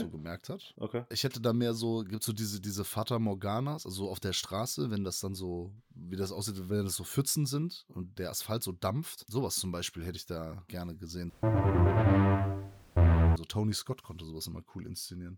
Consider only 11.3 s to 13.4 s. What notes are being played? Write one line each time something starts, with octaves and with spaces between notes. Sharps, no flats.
A2
G2
G2
F2
G2
A2
G2
F2
E2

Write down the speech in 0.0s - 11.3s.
so gemerkt hat. Okay. Ich hätte da mehr so, gibt so diese, diese Fata Morganas, also auf der Straße, wenn das dann so, wie das aussieht, wenn das so Pfützen sind und der Asphalt so dampft. Sowas zum Beispiel hätte ich da gerne gesehen.